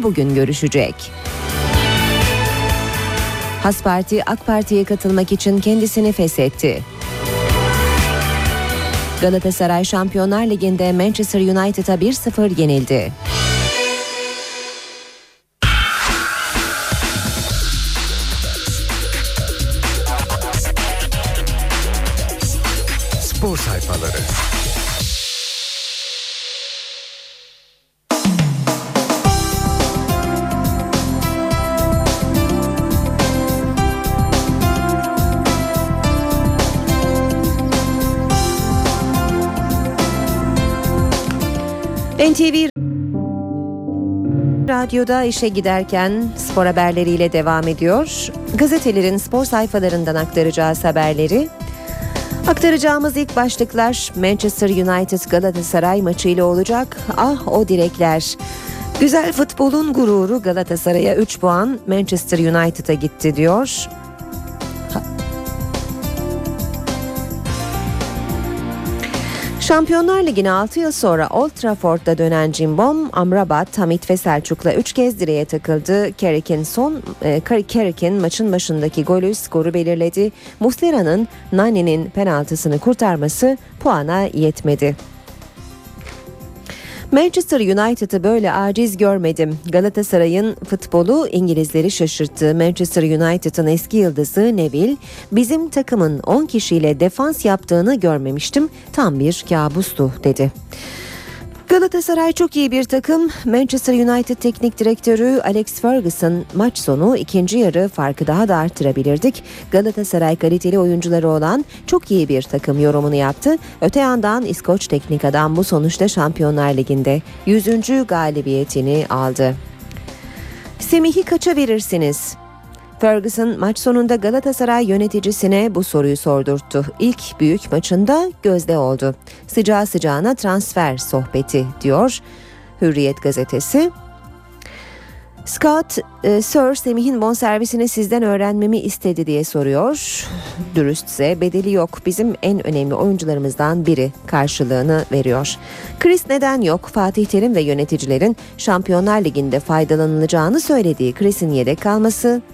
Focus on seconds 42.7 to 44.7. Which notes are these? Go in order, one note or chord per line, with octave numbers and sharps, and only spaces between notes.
G2 C#3
G3
D3
G2
A#2 C#3
D3
C#3